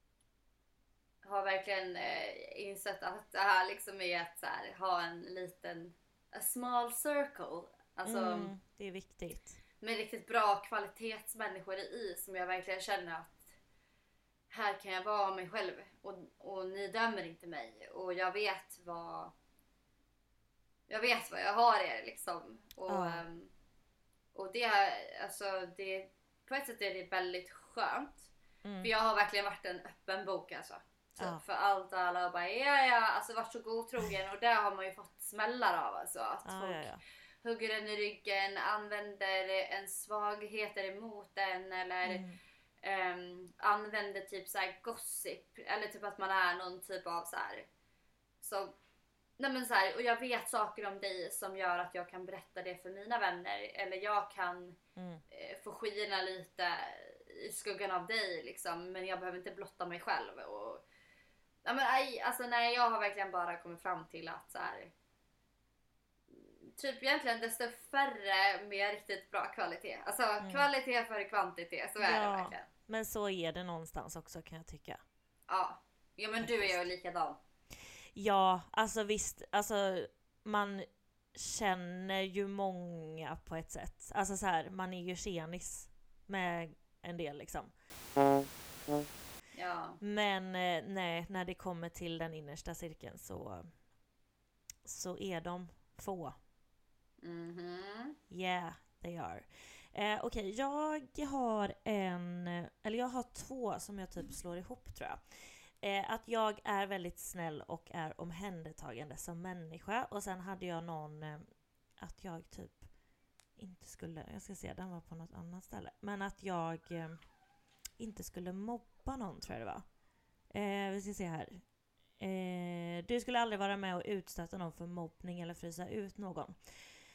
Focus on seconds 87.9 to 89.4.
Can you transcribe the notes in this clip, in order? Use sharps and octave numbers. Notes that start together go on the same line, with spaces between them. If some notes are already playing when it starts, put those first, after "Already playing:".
C#3
D3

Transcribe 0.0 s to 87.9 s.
har verkligen eh, insett att det här liksom är att här, ha en liten a small circle. Alltså Mm, det är viktigt. Med riktigt bra kvalitetsmänniskor i som jag verkligen känner att här kan jag vara mig själv och, och ni dömer inte mig och jag vet vad jag vet vad jag har er liksom. Och, Ja. ehm, och det är alltså det på ett sätt är det väldigt skönt. Mm. För jag har verkligen varit en öppen bok alltså. Typ Ja. för allt och alla och bara ja ja alltså varit så godtrogen och där har man ju fått smällar av alltså. Att Ja, folk. Hugger en i ryggen, använder en svagheter emot den eller Mm. ehm, använder typ så här gossip eller typ att man är någon typ av så här. Så, nej men så här, och jag vet saker om dig som gör att jag kan berätta det för mina vänner eller jag kan Mm. eh, få skina lite i skuggan av dig liksom men jag behöver inte blotta mig själv. Och, ja, men, aj, alltså, nej, jag har verkligen bara kommit fram till att så här, typ egentligen desto färre med riktigt bra kvalitet. Alltså kvalitet före kvantitet, så är det Mm. Ja, verkligen. men så är det någonstans också kan jag tycka. Ja. ja men du är ju likadan. Ja, alltså visst, alltså man känner ju många på ett sätt. Alltså så här, man är ju tjenis med en del liksom.